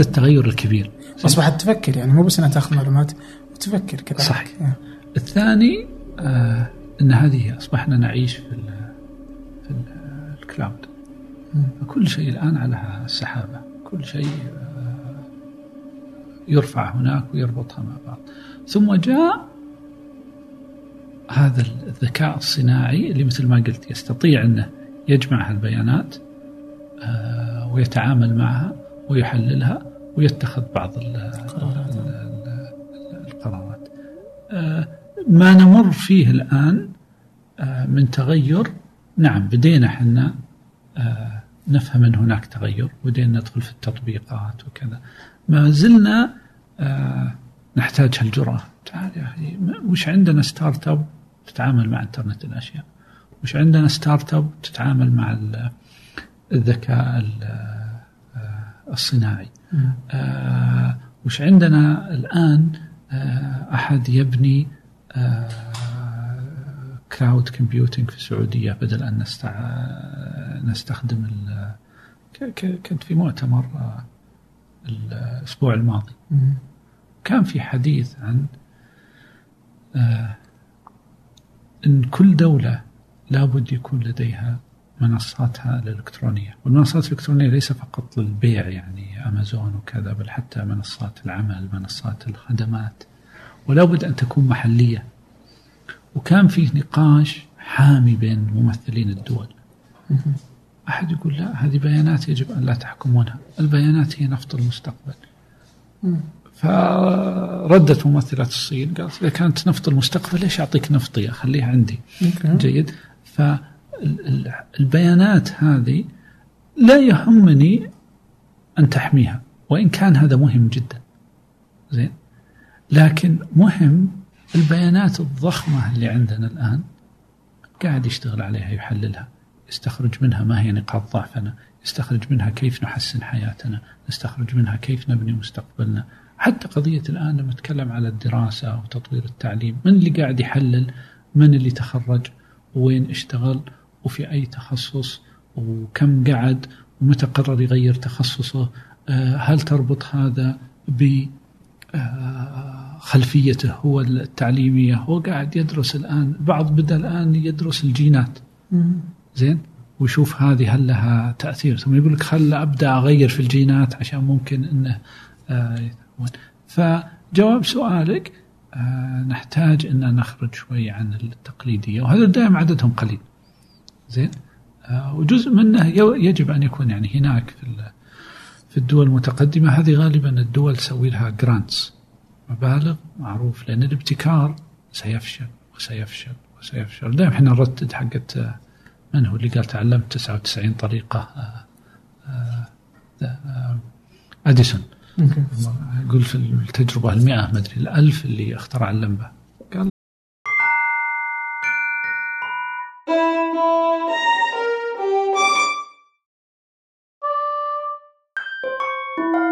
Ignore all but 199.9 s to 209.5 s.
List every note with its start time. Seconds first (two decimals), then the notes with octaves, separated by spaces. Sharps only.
200.46 D6 C7
200.59 A#5 D6 F#6
201.63 F#6 A6 D7
202.04 F#6 A#6
202.42 B5
203.08 E4
203.51 E4
204.10 A#5
204.55 A#4
204.97 G4
205.34 D6
207.23 D5
208.37 G6
208.64 C5
208.80 C#6
209.18 E4
209.34 F5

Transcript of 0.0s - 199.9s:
التغير الكبير. أصبحت تفكر يعني مو بس إنها تأخذ معلومات وتفكر كذا. صحيح. الثاني آه إن هذه أصبحنا نعيش في ال في ال الكلاود. فكل شيء الآن على السحابة. كل شيء آه يرفع هناك ويربطها مع بعض. ثم جاء هذا الذكاء الصناعي اللي مثل ما قلت يستطيع أنه يجمع هالبيانات آه ويتعامل معها ويحللها ويتخذ بعض القرارات. آه ما نمر فيه الآن آه من تغير نعم بدينا إحنا نفهم أن هناك تغير بدينا ندخل في التطبيقات وكذا. ما زلنا نحتاج هالجرأة. تعال يا أخي وش عندنا startup؟ تتعامل مع انترنت الأشياء. وش عندنا startup تتعامل مع الذكاء الصناعي. آه وش عندنا الآن آه أحد يبني آه cloud computing في السعودية بدل نستع... نستخدم ال... ك... كنت في مؤتمر آه الأسبوع الماضي. كان في حديث عن آه أن كل دولة لابد يكون لديها منصاتها الإلكترونية. والمنصات الإلكترونية ليس فقط للبيع يعني أمازون وكذا بل حتى منصات العمل منصات الخدمات. ولا بد أن تكون محلية. وكان فيه نقاش حامي بين ممثلين الدول. أحد يقول لا هذه بيانات يجب أن لا تحكمونها. البيانات هي نفط المستقبل. فردت ممثلة الصين قالت إذا كانت نفط المستقبل ليش أعطيك نفطية خليها عندي. جيد. ف البيانات هذه لا يهمني أن تحميها وإن كان هذا مهم جدا. زين. لكن مهم البيانات الضخمة اللي عندنا الآن قاعد يشتغل عليها يحللها. يستخرج منها ما هي نقاط ضعفنا يستخرج منها كيف نحسن حياتنا نستخرج منها كيف نبني مستقبلنا. حتى قضية الآن لما نتكلم على الدراسة وتطوير التعليم من اللي قاعد يحلل؟ من اللي تخرج؟ وين اشتغل؟ وفي أي تخصص؟ وكم قعد؟ ومتى قرر يغير تخصصه؟ هل تربط هذا بخلفيته هو التعليمية؟ هو قاعد يدرس الآن بعض بدأ الآن يدرس الجينات. زين؟ ويشوف هذه هل لها تأثير. ثم يقول لك خل أبدأ أغير في الجينات عشان ممكن أنه فجواب سؤالك نحتاج أن نخرج شوي عن التقليدية وهذا دائما عددهم قليل زين آه وجزء منه يجب ان يكون يعني هناك في في الدول المتقدمه هذه غالبا الدول تسوي لها grants مبالغ معروف لأن الابتكار سيفشل وسيفشل وسيفشل دائما إحنا نردد حقت من هو اللي قال تعلمت 99 طريقه آه آه اديسون يقول في التجربة المئة مدري الألف اللي أخترع اللمبة. قال